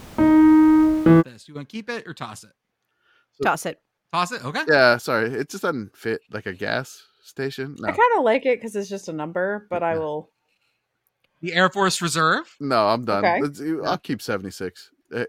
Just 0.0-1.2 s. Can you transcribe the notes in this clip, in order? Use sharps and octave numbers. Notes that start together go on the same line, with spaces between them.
D#4
E3